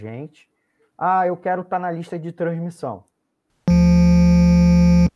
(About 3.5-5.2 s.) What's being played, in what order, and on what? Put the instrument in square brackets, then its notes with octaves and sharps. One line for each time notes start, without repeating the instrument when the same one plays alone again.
[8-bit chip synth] D2 F3